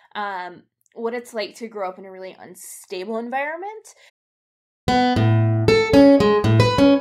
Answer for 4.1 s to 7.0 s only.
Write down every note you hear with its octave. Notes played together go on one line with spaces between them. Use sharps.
B3
A2
A4
C#4
G#3
A2
B4
C#4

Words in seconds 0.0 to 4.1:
um, what it's like to grow up in a really unstable environment